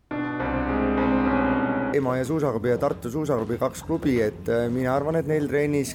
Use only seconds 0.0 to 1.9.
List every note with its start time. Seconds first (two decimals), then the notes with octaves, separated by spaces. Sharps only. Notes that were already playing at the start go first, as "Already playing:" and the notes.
0.11 B2 D4
0.40 C2 C4
0.69 G#3 C4
0.97 C2 C4
1.26 B2 C#4
1.43 C4
1.55 C2 C#4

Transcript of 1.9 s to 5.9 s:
äh, Emajõe suusaklubi ja Tartu suusaklubi kaks klubi, et äh, mina arvan, et neil trennis